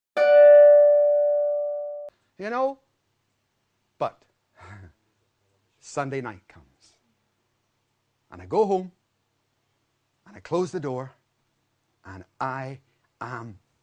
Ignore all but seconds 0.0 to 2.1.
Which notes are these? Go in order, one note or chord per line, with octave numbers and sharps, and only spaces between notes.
D5 F#5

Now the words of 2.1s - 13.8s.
you know. But Sunday night comes. And I go home and I close the door and I am